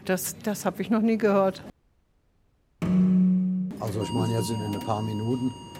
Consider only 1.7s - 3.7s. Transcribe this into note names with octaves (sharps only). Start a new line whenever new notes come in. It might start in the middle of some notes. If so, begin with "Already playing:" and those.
D#3 F#3